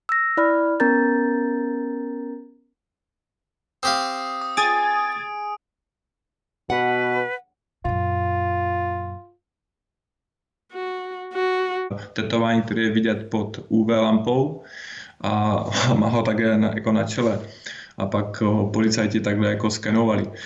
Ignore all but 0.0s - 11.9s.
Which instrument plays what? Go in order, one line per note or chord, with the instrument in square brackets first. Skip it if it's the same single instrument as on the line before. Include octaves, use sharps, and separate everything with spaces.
[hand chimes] E6 A#6
E4 D5 B5 F6
B3 C#4 A#4 A#5 G6 A6
[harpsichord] C4 G4 F5 [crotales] D#6
[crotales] D#6
[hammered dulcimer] G#4 [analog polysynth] D#6 G#6 A6 [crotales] D7
[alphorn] B2 [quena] B4 [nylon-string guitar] F#5
[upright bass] F#2 A#2 [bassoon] F4
[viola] F#4
F#4